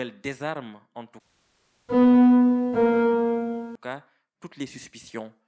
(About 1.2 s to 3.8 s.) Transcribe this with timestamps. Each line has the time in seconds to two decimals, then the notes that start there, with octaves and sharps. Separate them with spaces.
1.91 B3
2.75 A#3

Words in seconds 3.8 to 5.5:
cas toutes les suspicions